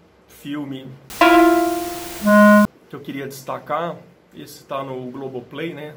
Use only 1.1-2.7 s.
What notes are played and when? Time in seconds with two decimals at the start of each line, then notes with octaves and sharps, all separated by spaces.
1.21 E4 F4
2.24 G#3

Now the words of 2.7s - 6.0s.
que eu queria destacar esse está no Globoplay, né?